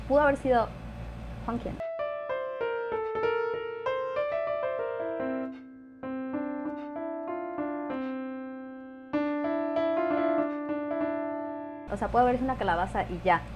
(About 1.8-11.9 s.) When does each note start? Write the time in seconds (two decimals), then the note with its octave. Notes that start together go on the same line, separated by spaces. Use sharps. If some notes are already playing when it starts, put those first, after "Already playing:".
Already playing: E5
1.99 D5
2.29 C5
2.61 A#4
2.92 A4
3.15 A4
3.23 A#4
3.54 A#4
3.86 C5
4.16 D5
4.32 E5
4.47 D5
4.63 C5
4.79 A#4
5.00 E4
5.20 C4
6.03 C4
6.33 D4
6.65 D4
6.96 E4
7.27 F4
7.58 D4
7.90 C4
9.13 D4
9.44 E4
9.76 E4
9.97 F4
10.10 D4
10.17 E4
10.38 D4
10.69 D4
10.91 E4
11.01 D4